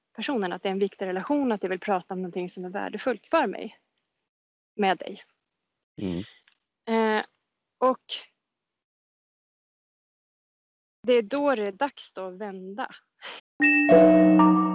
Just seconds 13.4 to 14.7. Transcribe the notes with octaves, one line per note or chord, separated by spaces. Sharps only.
D4 A#6 E7
F#3 D#4 B4 C#5 E5 F5
A#5 D6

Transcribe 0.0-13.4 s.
personen. Att det är en viktig relation, att jag vill prata om någonting som är värdefullt för mig. Med dig. Mm. Eh, och det är då det är dags då att vända.